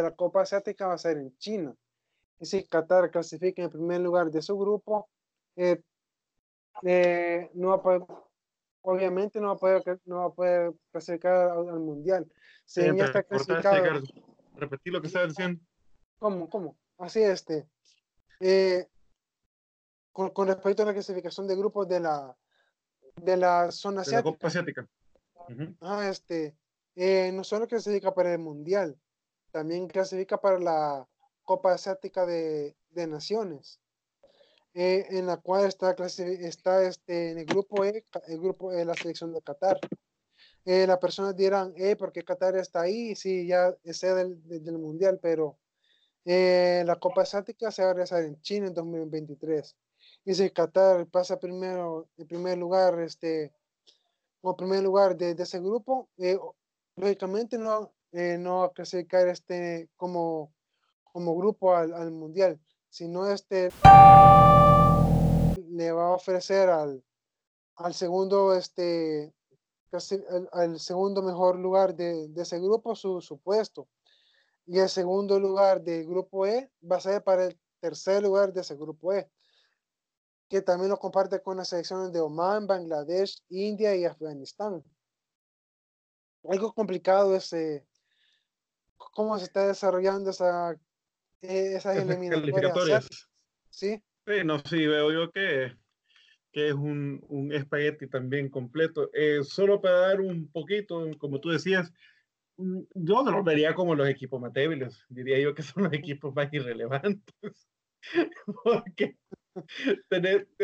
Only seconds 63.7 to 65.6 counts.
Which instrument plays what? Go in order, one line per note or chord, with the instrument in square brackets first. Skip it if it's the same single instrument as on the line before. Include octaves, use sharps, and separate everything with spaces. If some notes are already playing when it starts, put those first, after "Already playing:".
[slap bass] E1 C3 D#3 [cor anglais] D5 [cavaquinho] G5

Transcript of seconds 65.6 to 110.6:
le va a ofrecer al, al segundo, este, al, al segundo mejor lugar de, de ese grupo su, su, puesto. Y el segundo lugar del grupo E va a ser para el tercer lugar de ese grupo E, que también lo comparte con las selecciones de Oman, Bangladesh, India y Afganistán. Algo complicado ese, cómo se está desarrollando esa, eh, esas eliminatorias. ¿Sí? Sí, no, sí, veo yo que, que es un, un espagueti también completo. Eh, solo para dar un poquito, como tú decías, mm, yo no lo vería como los equipos más débiles, diría yo que son los equipos más irrelevantes. Porque tenés,